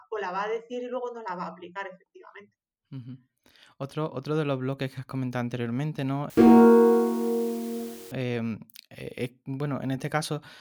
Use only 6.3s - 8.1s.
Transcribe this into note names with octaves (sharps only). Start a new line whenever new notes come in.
A#3 E4 F#4 A#4